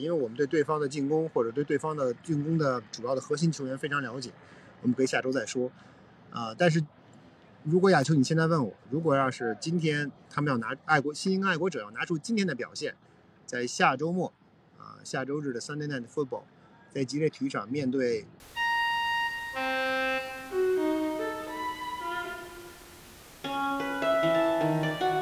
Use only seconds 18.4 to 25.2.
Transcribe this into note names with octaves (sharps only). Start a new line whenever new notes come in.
A#5
C4
F#4
D#4
A4
B5
F4
C#4
B4
E5
E3
A5
D#3
D5
F#4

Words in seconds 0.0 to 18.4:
因为我们对对方的进攻或者对对方的进攻的主要的核心球员非常了解，我们可以下周再说。啊、但是如果亚秋你现在问我，如果要是今天他们要拿爱国新英爱国者要拿出今天的表现，在下周末 啊、下周日的 Sunday Night Football，在吉列体育场面对